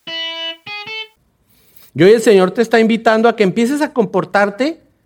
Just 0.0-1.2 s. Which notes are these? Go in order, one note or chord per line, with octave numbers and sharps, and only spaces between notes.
E4
G#4
A4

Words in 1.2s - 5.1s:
Y hoy el Señor te está invitando a que empieces a comportarte